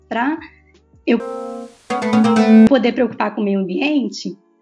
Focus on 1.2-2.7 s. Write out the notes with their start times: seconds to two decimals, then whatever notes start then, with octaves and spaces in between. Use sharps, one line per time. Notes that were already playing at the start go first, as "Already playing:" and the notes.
Already playing: A#3 C4
1.90 B3 C#4
2.02 A3 B3
2.13 B3 C#4
2.24 A#3 C4
2.36 A3 B3